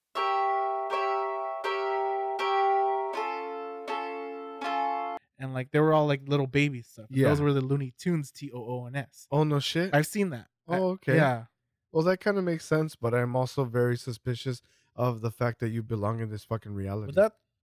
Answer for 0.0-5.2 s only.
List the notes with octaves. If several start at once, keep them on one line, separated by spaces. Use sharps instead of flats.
G4 A#4 C#5 E5
G4 A#4 C#5 E5
G4 A#4 C#5 E5
G4 A#4 C#5 E5
C#4 F4 A4
C#4 F4 A4
C#4 F4 A4